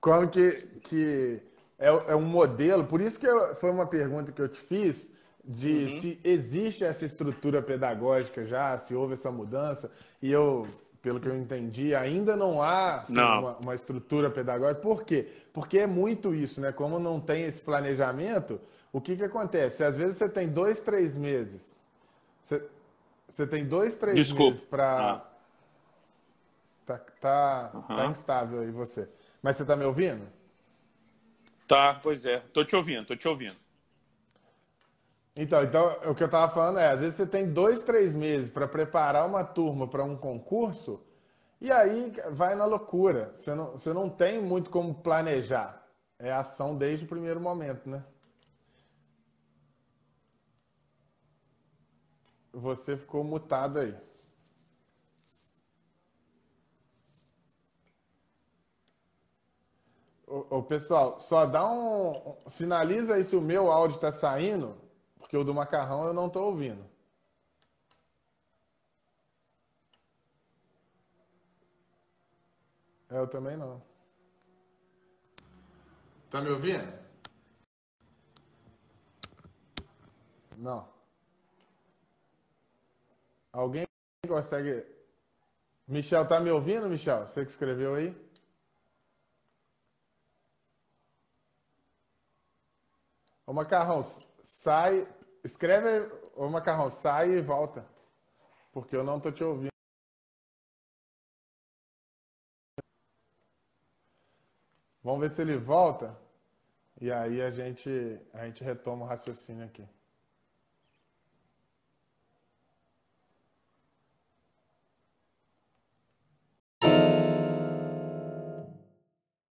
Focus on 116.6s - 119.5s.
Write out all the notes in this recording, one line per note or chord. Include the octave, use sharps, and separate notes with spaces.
E2 D#3 F3 A4 A#5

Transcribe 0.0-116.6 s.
Como que, que é, é um modelo, por isso que eu, foi uma pergunta que eu te fiz, de uhum. se existe essa estrutura pedagógica já, se houve essa mudança, e eu, pelo que eu entendi, ainda não há assim, não. Uma, uma, estrutura pedagógica. Por quê? Porque é muito isso, né? Como não tem esse planejamento, o que, que acontece? Às vezes você tem dois, três meses. Você, você tem dois, três Desculpa. meses para. Ah. Tá, tá, uhum. tá instável aí você. Mas você tá me ouvindo? Tá, pois é. Tô te ouvindo, tô te ouvindo. Então, então, o que eu estava falando é, às vezes você tem dois, três meses para preparar uma turma para um concurso e aí vai na loucura. Você não, você não tem muito como planejar. É ação desde o primeiro momento, né? Você ficou mutado aí. Ô, pessoal, só dá um. Sinaliza aí se o meu áudio está saindo, porque o do macarrão eu não estou ouvindo. É, eu também não. Tá me ouvindo? Não. Alguém consegue. Michel, tá me ouvindo, Michel? Você que escreveu aí? Ô Macarrão, sai. Escreve, ô Macarrão, sai e volta. Porque eu não tô te ouvindo. Vamos ver se ele volta. E aí a gente, a gente retoma o raciocínio aqui.